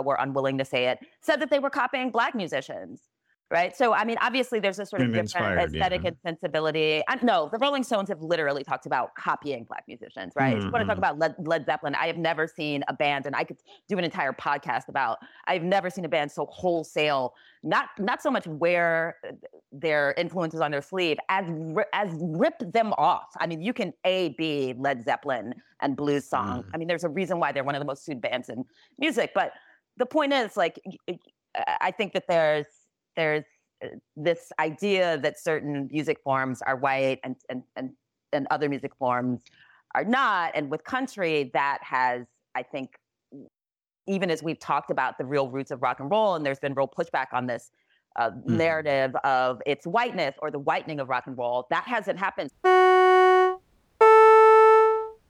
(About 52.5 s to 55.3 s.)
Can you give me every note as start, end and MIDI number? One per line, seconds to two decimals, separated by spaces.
52.65 53.50 66
54.01 55.11 69